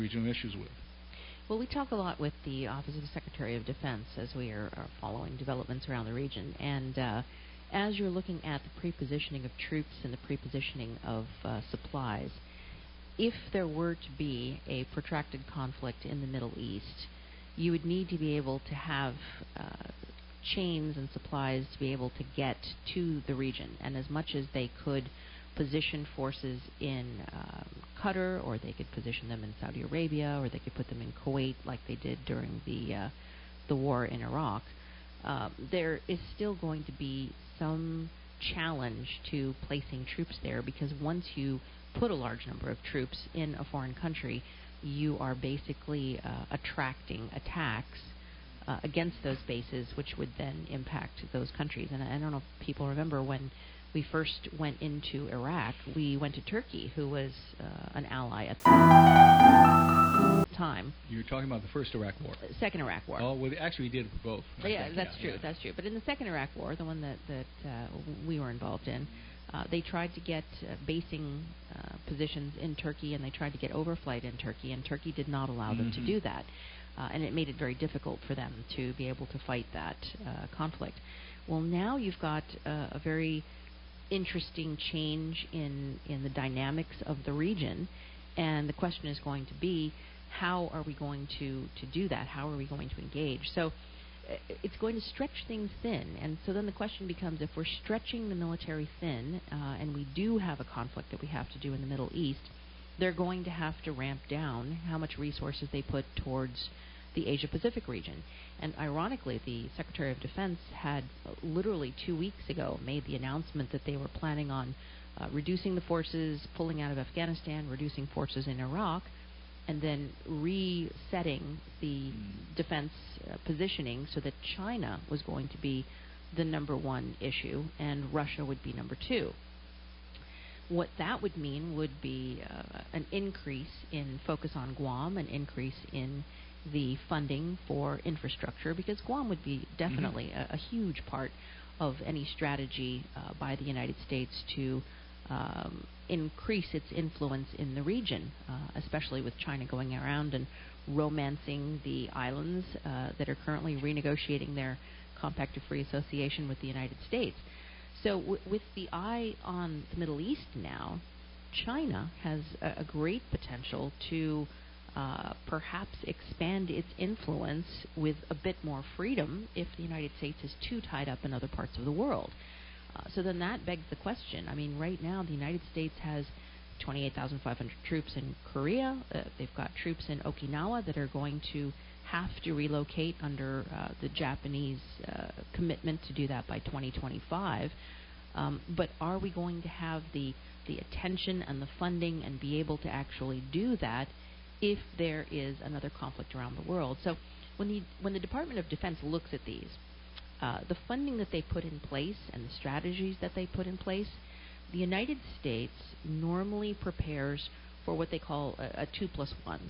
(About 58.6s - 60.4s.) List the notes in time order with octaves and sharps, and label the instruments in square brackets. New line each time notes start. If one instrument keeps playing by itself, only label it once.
[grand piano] F#2 E3 B3 B5
G5
F#5
G5
F#2 E3 B3 G5
A5
G5
E6
E6
F#2 C#3 E3 G3 E6